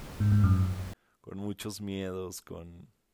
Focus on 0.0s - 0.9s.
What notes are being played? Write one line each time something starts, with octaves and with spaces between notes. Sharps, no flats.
G#2
G#2
F#2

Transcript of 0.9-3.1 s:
con muchos miedos, con,